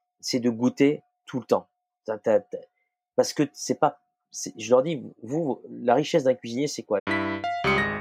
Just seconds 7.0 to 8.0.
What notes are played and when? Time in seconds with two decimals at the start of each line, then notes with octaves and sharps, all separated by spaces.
7.07 G2 E4 B6
7.44 F5
7.64 C#2 G3 G4 C6 D#6 C#7
7.77 G#1 G#3 A#6